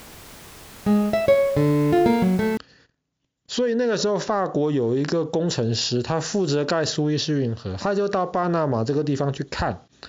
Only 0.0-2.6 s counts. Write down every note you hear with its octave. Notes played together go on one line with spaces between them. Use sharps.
G#3
E5
C#5
D3
F4
A#3
F#3
A3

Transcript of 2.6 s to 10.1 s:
所以那个时候，法国有一个工程师，他负责盖苏伊士运河，他就到巴拿马这个地方去看，